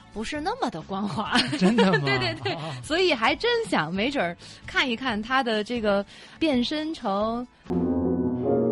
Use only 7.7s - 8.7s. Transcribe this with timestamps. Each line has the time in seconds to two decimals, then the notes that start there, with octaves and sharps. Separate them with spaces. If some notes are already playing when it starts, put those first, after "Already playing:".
Already playing: F2 F3 B3 F#4
7.82 F2
8.02 F3 B3 F#4
8.23 B2
8.43 A#3 C#4 F4 G#4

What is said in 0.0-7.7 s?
不是那么的光滑。真的吗？对对对啊，所以还真想没准儿看一看他的这个变身成